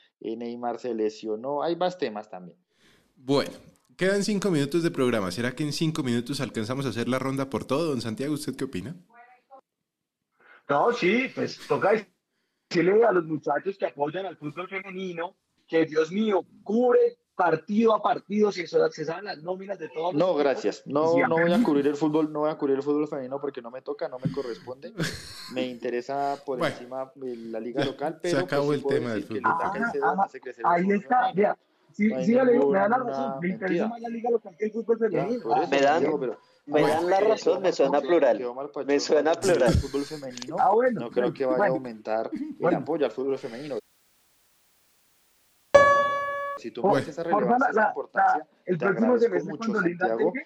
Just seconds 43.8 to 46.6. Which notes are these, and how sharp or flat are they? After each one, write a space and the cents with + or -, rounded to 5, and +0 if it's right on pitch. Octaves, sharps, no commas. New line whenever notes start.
C#5 +30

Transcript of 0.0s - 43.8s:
eh, Neymar se lesionó. Hay más temas también. Bueno, quedan cinco minutos de programa. ¿Será que en cinco minutos alcanzamos a hacer la ronda por todo? Don Santiago, ¿usted qué opina? No, sí, pues toca decirle a los muchachos que apoyan al fútbol femenino que, Dios mío, cubre partido a partido, si eso, se saben las nóminas de todos. los No, gracias. No, no voy a cubrir el fútbol, no voy a cubrir el fútbol femenino porque no me toca, no me corresponde. Me interesa por Bueno, encima la liga local, se pero acabó pues, el tema del decir que fútbol Ah, Ahí fútbol está, vea. Sí, No sí, Alejo, me da la razón. Me interesa mentira. más la liga local que el fútbol femenino. eso, Me dan- pero- Me Bueno. dan la razón, me suena plural. Me suena plural. fútbol femenino, Ah, bueno, no creo que vaya a bueno. aumentar el apoyo al fútbol femenino.